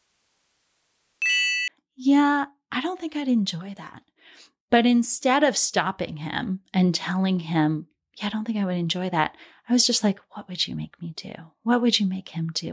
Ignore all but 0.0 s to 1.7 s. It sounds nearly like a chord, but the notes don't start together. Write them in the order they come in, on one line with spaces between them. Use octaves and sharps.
E7 B6 F#7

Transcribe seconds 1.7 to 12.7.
yeah, I don't think I'd enjoy that. But instead of stopping him and telling him, yeah, I don't think I would enjoy that, I was just like, what would you make me do? What would you make him do?